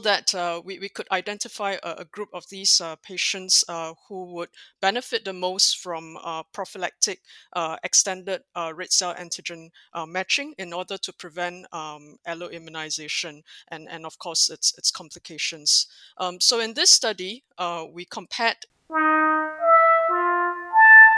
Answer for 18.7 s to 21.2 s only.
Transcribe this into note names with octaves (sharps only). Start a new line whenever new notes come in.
D#4
E5
F4
A5